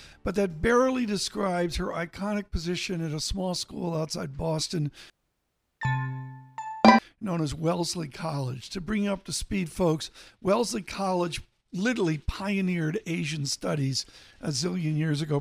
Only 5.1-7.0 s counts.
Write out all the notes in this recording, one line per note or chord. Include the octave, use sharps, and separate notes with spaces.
C3 A5 A6
A5
A3 A#3 G5 B5